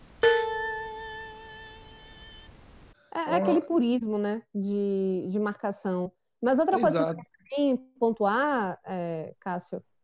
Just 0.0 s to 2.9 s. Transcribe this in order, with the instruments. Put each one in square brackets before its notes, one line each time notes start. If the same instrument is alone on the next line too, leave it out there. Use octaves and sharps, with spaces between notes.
[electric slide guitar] A4 [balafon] A#4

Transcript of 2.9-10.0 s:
É, é aquele purismo, né, de, de marcação. Mas outra Exato. coisa que queria pontuar, é, Cássio,